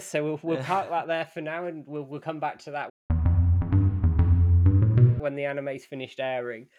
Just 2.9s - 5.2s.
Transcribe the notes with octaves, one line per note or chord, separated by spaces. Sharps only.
E2
F2
F2
G2
E2
F2
G2
A2
B2